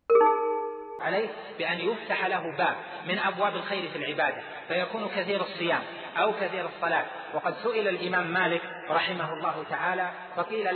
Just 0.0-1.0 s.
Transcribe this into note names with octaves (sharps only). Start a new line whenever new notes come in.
A#4
G#4
D#4
G#4